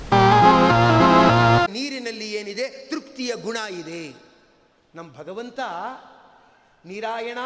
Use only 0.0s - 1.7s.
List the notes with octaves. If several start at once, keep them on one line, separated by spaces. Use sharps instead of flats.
A#2 G3 G4
G#3 G#4
F3 G#3 C4
A#2 F4
E4
F3 G#3 C4
E4
A#2 F4